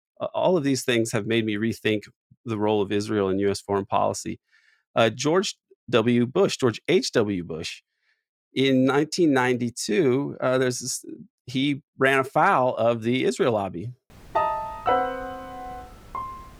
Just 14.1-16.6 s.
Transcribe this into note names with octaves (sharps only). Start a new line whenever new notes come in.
D#5 E5 A5 A#5 D#6
C4 B4 F#5 E6
C6